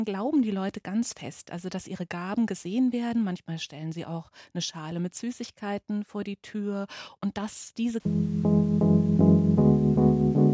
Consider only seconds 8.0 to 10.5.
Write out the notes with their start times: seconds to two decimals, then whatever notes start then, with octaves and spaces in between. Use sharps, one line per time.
8.05 F#2 E3 G#3
8.43 F#2 E3 G#3
8.81 F#2 E3 G#3
9.19 F#2 E3 G#3
9.57 D2 D3 G#3 B3 F#4
9.96 D2 D3 G#3 B3 F#4
10.35 D3 G#3 B3 F#4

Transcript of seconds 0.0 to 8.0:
glauben die Leute ganz fest, also dass ihre Gaben gesehen werden. Manchmal stellen sie auch eine Schale mit Süßigkeiten vor die Tür und dass diese